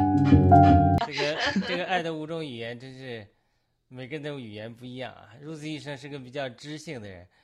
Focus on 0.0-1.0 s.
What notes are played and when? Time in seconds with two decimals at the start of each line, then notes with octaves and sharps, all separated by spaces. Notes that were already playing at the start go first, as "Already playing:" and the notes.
Already playing: G2 F#5 G#5
0.14 C#3
0.32 F#2
0.51 D3 F5 G5
0.70 F#2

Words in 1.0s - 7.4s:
这个 这个爱的五种语言真是每个人的语言不一样啊。如此医生是个比较知性的人，